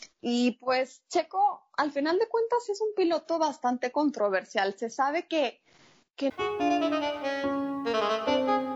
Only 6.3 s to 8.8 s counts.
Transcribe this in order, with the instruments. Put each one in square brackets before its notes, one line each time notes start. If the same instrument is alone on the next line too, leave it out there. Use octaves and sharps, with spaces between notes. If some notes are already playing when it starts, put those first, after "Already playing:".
[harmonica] F#4 [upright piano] G#4
[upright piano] D4 [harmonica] F4
[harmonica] F4
E4
D#4
D4
C#4
[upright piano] C#4
[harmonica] A#3
A3
G#3
A3
[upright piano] C4 [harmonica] D4
[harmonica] G#4